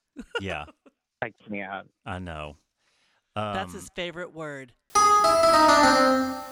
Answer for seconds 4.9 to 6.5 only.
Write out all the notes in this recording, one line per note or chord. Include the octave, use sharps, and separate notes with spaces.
G#4
E4
E4
D#4
D4
C4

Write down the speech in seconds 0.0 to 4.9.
Yeah, I can't. I know. Um, That's his favorite word,